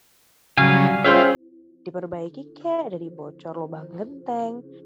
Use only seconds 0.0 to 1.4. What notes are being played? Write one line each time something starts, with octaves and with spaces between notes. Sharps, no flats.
C#3 F#3 G3 F5 G#5
C#4 F4 G#4 C5 E5 F5 G5